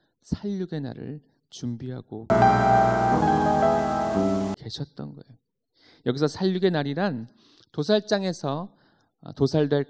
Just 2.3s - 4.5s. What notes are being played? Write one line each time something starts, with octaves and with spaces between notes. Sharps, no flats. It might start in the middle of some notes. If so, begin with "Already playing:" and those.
Already playing: B1 A#2 G#3 E5
G5
E2 D#3 G#3 B3
G#5
G5
D#5
E5
G2 G3 C#4